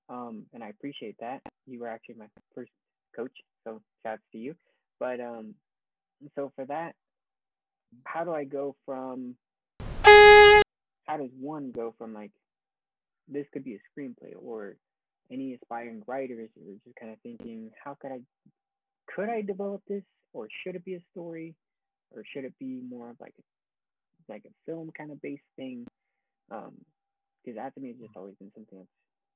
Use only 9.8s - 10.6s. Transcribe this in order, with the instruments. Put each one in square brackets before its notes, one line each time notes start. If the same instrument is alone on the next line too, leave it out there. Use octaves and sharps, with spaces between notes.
[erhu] G#4